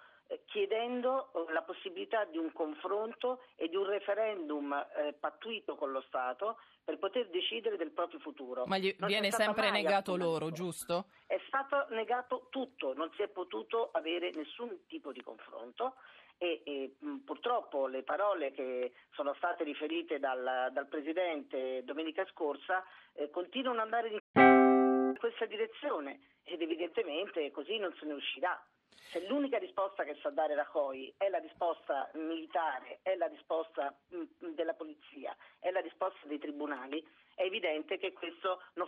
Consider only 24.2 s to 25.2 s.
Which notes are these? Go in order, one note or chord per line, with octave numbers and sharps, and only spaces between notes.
A3 C4 G4 C5 E5 F#5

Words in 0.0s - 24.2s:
eh, chiedendo eh, la possibilità di un confronto e di un referendum eh, pattuito con lo Stato per poter decidere del proprio futuro. Ma gli viene sempre negato loro, giusto? È stato negato tutto, non si è potuto avere nessun tipo di confronto e, e purtroppo le parole che sono state riferite dal, dal Presidente domenica scorsa eh, continuano ad andare in